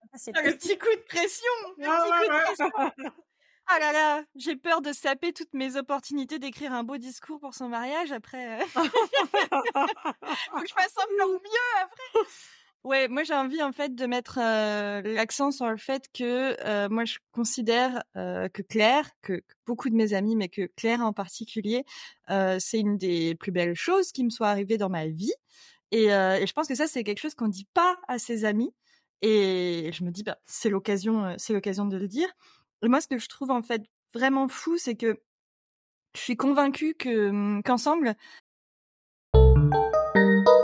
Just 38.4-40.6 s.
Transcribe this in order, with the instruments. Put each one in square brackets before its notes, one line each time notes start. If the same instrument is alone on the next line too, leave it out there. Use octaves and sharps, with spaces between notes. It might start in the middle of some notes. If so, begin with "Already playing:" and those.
[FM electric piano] C2 A4
D3
A4 G5
D#5
G3 A#4 A#6
A#4 B4 D#5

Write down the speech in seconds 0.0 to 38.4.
le petit coup de pression, Ah là là, j'ai peur de saper toutes mes opportunités d'écrire un beau discours pour son mariage après. Euh. Faut que je fasse un mieux après. Ouais, moi j'ai envie en fait de mettre euh, l'accent sur le fait que euh, moi je considère euh, que Claire, que, beaucoup de mes amis, mais que Claire en particulier, c'est une des plus belles choses qui me soit arrivée dans ma vie. Et, et je pense que ça c'est quelque chose qu'on dit pas à ses amis. Et je me dis bah c'est l'occasion, c'est l'occasion de le dire. Et moi ce que je trouve en fait vraiment fou, c'est que je suis convaincue que hum, qu'ensemble